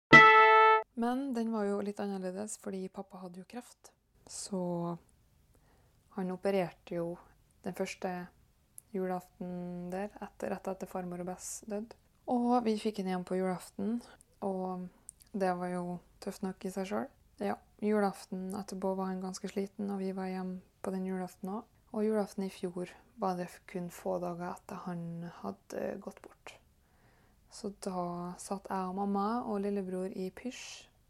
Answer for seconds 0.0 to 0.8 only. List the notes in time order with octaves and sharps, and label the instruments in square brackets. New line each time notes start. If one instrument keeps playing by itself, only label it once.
[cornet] A4 [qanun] E5